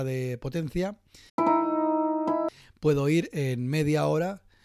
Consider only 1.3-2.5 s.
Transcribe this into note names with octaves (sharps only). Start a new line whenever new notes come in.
E4
D#4
E4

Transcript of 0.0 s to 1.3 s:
de potencia